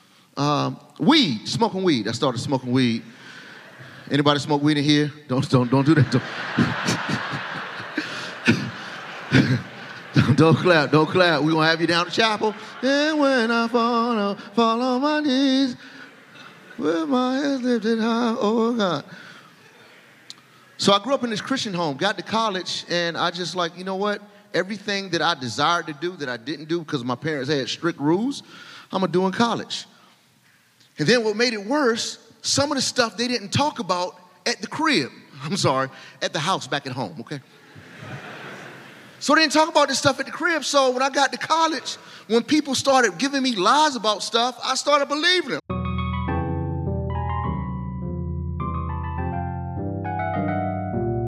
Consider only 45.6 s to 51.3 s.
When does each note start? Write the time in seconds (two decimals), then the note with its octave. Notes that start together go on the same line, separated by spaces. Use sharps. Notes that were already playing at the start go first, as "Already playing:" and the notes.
45.70 E2 B2 F#3 C#6 D#6
45.85 C#6 D#6
45.98 C#6 D#6
46.13 B5 C#6
46.28 F2 C#3 E3 G5 A5
46.86 E2 B2 G3
47.10 B5
47.15 G#5 A#5
47.29 A#5 C6
47.44 D2 C3 D#3 F#3 B5 C#6
48.02 E2 C#3 F3
48.60 E2 C3 E3 G3 C6 D6
48.74 C#6 D#6
48.89 A5 B5
49.04 A5 B5
49.18 F2 C3 F3 G5 A5
49.32 F5 G5
49.76 G2 E3 G3
50.05 F#5 G#5
50.19 E5 F#5
50.34 G2 D#3 F#3 D#5 F5
50.48 E5 F#5
50.92 C2 A#2 G3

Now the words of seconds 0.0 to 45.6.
Um, weed, smoking weed. I started smoking weed. Anybody smoke weed in here? Don't don't don't do that. Don't, don't clap. Don't clap. We're gonna have you down to chapel. And when I fall, I'll fall on my knees with my hands lifted high. Oh God. So I grew up in this Christian home, got to college, and I just like, you know what? Everything that I desired to do that I didn't do because my parents had strict rules, I'm gonna do in college. And then what made it worse, some of the stuff they didn't talk about at the crib. I'm sorry, at the house back at home, okay? So they didn't talk about this stuff at the crib. So when I got to college, when people started giving me lies about stuff, I started believing it.